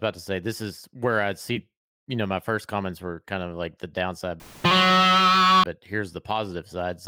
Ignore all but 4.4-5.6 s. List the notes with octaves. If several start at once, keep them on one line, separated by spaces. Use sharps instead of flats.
F3
F#3